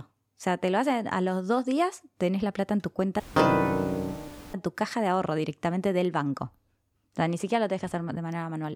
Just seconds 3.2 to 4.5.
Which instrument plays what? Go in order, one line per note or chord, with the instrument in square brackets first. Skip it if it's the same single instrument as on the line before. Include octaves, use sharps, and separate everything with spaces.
[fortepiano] C2 E4 C5 [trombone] F#2 [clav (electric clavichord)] D#3 [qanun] D4 A4 B4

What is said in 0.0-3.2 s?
O sea, te lo hacen a los dos días, tenés la plata en tu cuenta,